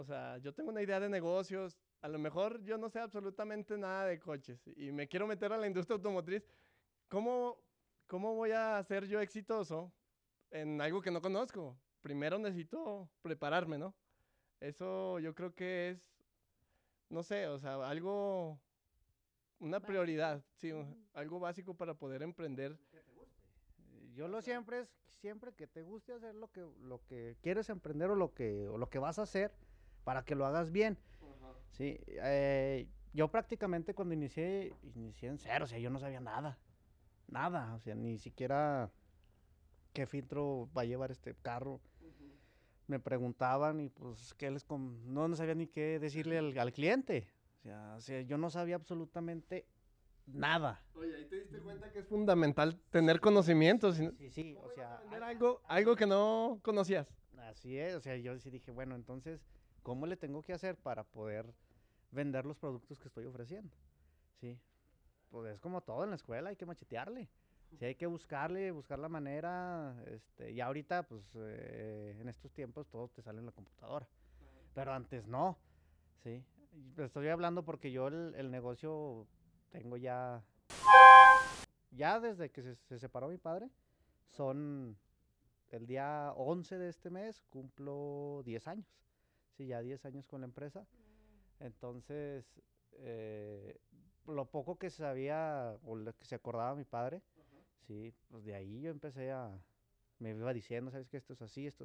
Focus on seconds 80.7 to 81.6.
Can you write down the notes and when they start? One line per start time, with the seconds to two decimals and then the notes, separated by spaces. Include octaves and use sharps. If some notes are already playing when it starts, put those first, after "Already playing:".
80.83 C6
80.86 G#5
80.89 G5
80.93 C5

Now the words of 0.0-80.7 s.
sea, yo tengo una idea de negocios, a lo mejor yo no sé absolutamente nada de coches y me quiero meter a la industria automotriz, ¿cómo, cómo voy a ser yo exitoso en algo que no conozco? Primero necesito prepararme, ¿no? Eso yo creo que es, no sé, o sea, algo, una Básico. prioridad, sí, algo básico para poder emprender. Eh, Yo lo siempre es siempre que te guste hacer lo que lo que quieres emprender o lo que o lo que vas a hacer para que lo hagas bien. Sí, eh, yo prácticamente cuando inicié inicié en cero, o sea, yo no sabía nada. Nada, o sea, ni siquiera qué filtro va a llevar este carro. Me preguntaban y pues que les com- no, no sabía ni qué decirle al, al cliente. O sea, o sea, yo no sabía absolutamente nada. Oye, ahí te diste cuenta que es fundamental tener conocimientos. Sí, sí, ¿Cómo o sea, a- algo, algo que no conocías. Así es, o sea, yo sí dije, bueno, entonces, ¿cómo le tengo que hacer para poder vender los productos que estoy ofreciendo? Sí, pues es como todo en la escuela, hay que machetearle. Sí, hay que buscarle, buscar la manera, este, y ahorita, pues, eh, en estos tiempos todo te sale en la computadora, pero antes no, sí. Pues, Estoy hablando porque yo el, el negocio tengo ya